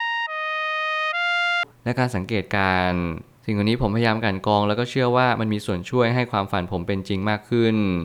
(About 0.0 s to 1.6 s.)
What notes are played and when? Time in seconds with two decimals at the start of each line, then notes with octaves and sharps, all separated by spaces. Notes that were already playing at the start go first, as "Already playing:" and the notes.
Already playing: A#5
0.28 D#5
1.14 F5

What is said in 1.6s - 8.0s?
และการสังเกตการสิ่งเหล่านี้ผมพยายามกันกอง แล้วก็เชื่อว่ามันมีส่วนช่วยให้ความฝันผมเป็นจริงมากขึ้น